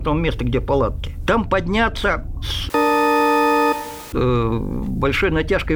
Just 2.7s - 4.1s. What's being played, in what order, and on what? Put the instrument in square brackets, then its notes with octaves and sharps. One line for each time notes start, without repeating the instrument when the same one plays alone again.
[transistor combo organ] D4 A#4 A5 D#6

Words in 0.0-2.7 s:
тому месту, где палатки. Там подняться с